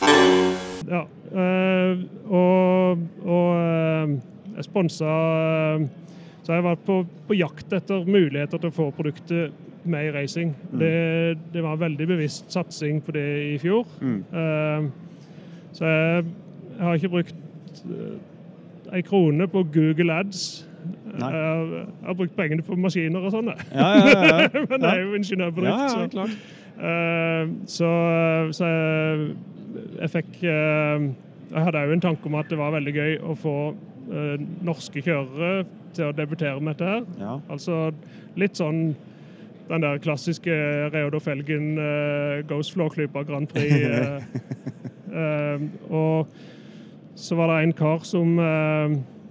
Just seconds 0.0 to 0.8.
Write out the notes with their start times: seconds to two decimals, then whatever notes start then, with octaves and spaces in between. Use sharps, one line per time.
0.02 G2
0.07 D3
0.13 F#2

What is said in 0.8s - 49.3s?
Ja, eh, og, og jeg sponsa så Så jeg vært på, på jakt etter muligheter til å få produktet med i racing. Det, det var veldig bevisst satsing på det i fjor. Mm. Så jeg, jeg har ikke brukt ei krone på Google Ads. Nei. Jeg har, jeg har brukt pengene på maskiner og sånn. Ja, ja, ja. ja. men jeg er jo ingeniørbedrift. Så-. Eh, så, så jeg, jeg fikk eh, Jeg hadde òg en tanke om at det var veldig gøy å få eh, norske kjørere til å debutere med dette her. Ja. Altså litt sånn den der klassiske Reodor Felgen uh, Ghost Flåklypa Grand Prix. Uh, uh, og så var det en kar som, eh,